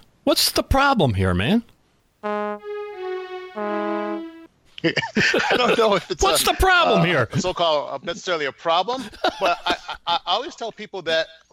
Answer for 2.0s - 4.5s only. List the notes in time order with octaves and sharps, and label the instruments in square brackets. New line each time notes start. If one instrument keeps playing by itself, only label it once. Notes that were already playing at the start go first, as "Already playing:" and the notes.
[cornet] G#3
[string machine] G#4
F#4
[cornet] G#3 [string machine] E4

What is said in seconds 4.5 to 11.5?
I don't know if it's what's a, the problem uh, here. So-called uh, necessarily a problem, but I, I, I, always tell people that